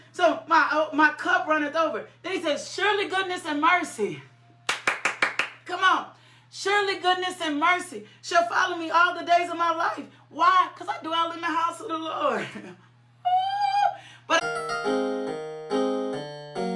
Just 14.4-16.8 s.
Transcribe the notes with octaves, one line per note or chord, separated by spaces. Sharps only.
D#3 F5
E5
D#5 F5
G#3 C4 D#4
D#3
G#3 C4 D#4
D3
F#3 A#3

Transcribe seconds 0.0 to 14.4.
so my oh, my cup runneth over. Then he says, surely goodness and mercy. Come on. Surely goodness and mercy shall follow me all the days of my life. Why? Because I dwell in the house of the Lord. but